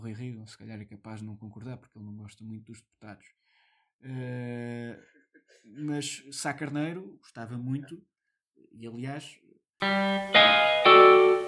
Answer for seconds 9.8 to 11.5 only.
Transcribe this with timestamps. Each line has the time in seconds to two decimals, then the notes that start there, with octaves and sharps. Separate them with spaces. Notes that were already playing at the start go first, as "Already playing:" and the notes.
9.82 G3
10.35 B4 D#5 F5 G#5
10.85 F#4 A4 D5 G5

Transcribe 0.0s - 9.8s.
Rui Rio, se calhar é capaz de não concordar, porque ele não gosta muito dos deputados. Uh, mas Sá Carneiro gostava muito, e aliás,